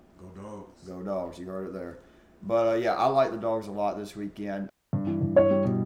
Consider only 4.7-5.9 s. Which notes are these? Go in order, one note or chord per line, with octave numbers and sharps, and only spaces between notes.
G2
E3
G2
E4 C#5
G3
B2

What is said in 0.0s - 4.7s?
Go dogs. Go dogs. You heard it there. But uh, yeah, I like the dogs a lot this weekend.